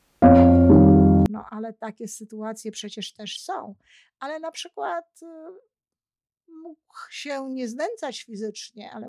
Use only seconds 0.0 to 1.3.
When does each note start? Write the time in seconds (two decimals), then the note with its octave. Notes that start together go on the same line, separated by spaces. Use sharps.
0.22 F2 C#5 F5
0.69 D#3 G3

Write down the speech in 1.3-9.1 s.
no ale takie sytuacje przecież też są. Ale na przykład y, mógł się nie znęcać fizycznie, ale